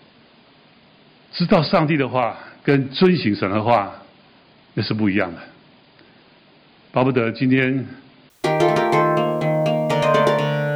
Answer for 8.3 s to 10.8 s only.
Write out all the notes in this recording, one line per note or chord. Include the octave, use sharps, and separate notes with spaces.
D#3 G4 A#4
F4 A4
A3
G4 A#4
D#3 A4 C5
A#3
D#3
A#3
D3 A#4 D5
C5 D#5
A3 A#4 D5
A#4 D5
D3